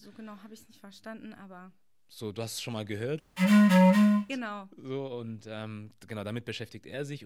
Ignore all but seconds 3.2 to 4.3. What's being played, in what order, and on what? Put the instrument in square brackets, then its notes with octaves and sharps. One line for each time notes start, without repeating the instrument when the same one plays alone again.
[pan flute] F#3
G#3
F#3
G#3